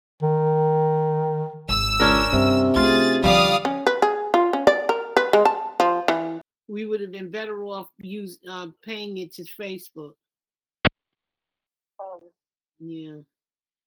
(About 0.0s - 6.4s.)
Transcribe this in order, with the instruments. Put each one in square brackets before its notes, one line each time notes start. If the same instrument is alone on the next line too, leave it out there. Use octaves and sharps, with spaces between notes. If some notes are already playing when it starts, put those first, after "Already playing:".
[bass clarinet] D#3
[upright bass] G#1 [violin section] E6
[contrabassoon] C#2 [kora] C#4 D4 A#4
[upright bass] G2 [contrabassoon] C3
[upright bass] A3 C#4 [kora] F4 [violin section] G#4 A6
[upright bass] D3 F3 [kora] G3 [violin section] D5 F5 D#6
[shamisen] C#4
B4
G#4
F4
C#4
D5
A#4
B4
G#3
A5
F3
E3